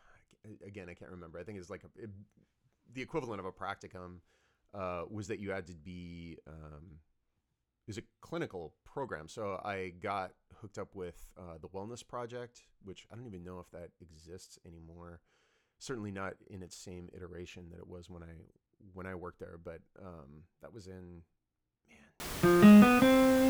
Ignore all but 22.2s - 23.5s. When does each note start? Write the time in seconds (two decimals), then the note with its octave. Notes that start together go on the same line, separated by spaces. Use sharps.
22.43 F3
22.62 G#3
22.82 B3
23.02 C4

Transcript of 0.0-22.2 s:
again, I can't remember. I think it's like a, it, the equivalent of a practicum uh, was that you had to be. Um, it was a clinical program, so I got hooked up with uh, the Wellness Project, which I don't even know if that exists anymore. Certainly not in its same iteration that it was when I when I worked there, but um, that was in man